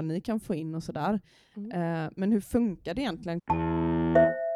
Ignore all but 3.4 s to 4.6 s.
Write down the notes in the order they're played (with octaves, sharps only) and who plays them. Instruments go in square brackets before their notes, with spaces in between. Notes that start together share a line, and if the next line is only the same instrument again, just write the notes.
[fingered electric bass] E2 [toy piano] A5
[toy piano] C5 E5